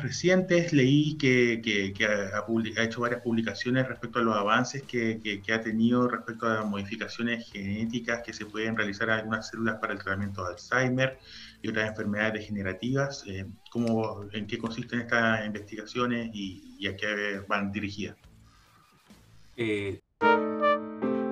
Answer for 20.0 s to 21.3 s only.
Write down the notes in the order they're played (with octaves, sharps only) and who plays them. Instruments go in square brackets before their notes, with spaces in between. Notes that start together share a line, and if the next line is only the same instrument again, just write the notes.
[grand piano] A3 D#4 A4 D5 [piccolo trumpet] A#4
[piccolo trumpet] D5
[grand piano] A3 C4 G4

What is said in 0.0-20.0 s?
recientes. Leí que, ha, hecho varias publicaciones respecto a los avances que, ha tenido respecto a modificaciones genéticas que se pueden realizar algunas células para el tratamiento de Alzheimer y otras enfermedades degenerativas. Eh, ¿cómo, ¿En qué consisten estas investigaciones y, y a qué van dirigidas? Eh,